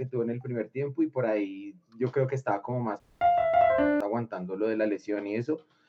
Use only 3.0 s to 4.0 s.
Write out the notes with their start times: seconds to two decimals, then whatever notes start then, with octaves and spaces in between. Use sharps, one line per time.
3.21 F5
3.38 E5
3.54 F5
3.61 E5
3.70 C5
3.78 D4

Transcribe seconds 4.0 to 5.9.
aguantando lo de la lesión y eso.